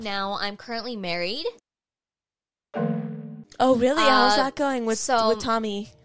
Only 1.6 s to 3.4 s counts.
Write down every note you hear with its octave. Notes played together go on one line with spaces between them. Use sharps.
D#3 F3 A3 A#3 A4 D5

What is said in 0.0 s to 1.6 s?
now, I'm currently married.